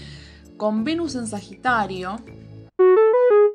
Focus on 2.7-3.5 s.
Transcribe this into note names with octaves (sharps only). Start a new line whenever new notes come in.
F#4
A4
B4
G#4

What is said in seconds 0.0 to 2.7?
Con Venus en Sagitario,